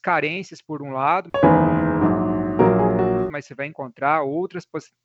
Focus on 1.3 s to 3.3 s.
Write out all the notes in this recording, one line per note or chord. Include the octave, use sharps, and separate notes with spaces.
C#5
F#1 E2 D#3 G#3 G#4 B4
A#1 G#2 F#3
A#1 A#2 F#3 A#3 F#4 A#4
G#4
F#4